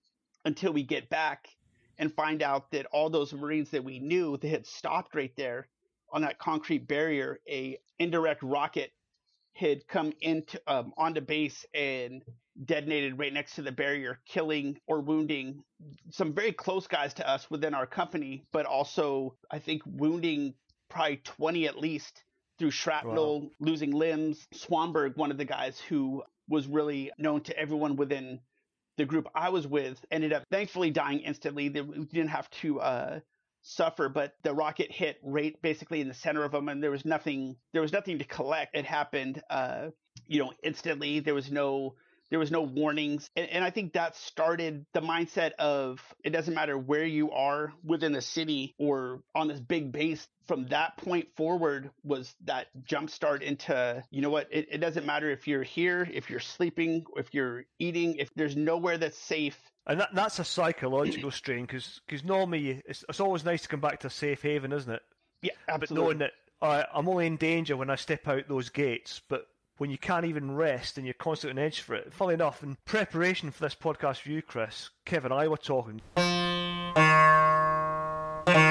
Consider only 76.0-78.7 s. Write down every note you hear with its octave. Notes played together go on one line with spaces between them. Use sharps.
F3
D#3
F3
D#3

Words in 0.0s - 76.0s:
until we get back and find out that all those Marines that we knew, that had stopped right there on that concrete barrier, a indirect rocket had come into um, onto base and detonated right next to the barrier, killing or wounding some very close guys to us within our company, but also I think wounding probably 20 at least through shrapnel, losing limbs. Swanberg, one of the guys who was really known to everyone within the group I was with, ended up thankfully dying instantly. They we didn't have to uh, suffer, but the rocket hit right basically in the center of them, and there was nothing. There was nothing to collect. It happened, uh, you know, instantly. There was no. There was no warnings, and, and I think that started the mindset of it doesn't matter where you are within the city or on this big base. From that point forward, was that jump start into you know what? It, it doesn't matter if you're here, if you're sleeping, if you're eating, if there's nowhere that's safe And that, that's a psychological strain because because normally it's, it's always nice to come back to a safe haven, isn't it? Yeah, absolutely. But knowing that uh, I'm only in danger when I step out those gates, but when you can't even rest and you're constantly on edge for it. Funnily enough, in preparation for this podcast for you, Chris, Kev and I were talking.